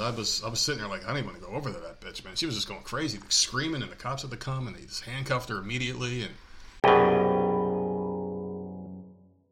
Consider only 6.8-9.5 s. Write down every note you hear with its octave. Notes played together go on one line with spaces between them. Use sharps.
C2 F#2 B2 G#4 B4 G5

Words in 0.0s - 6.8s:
I was I was sitting there like I didn't want to go over there. that bitch, man. She was just going crazy, like, screaming, and the cops had to come and they just handcuffed her immediately and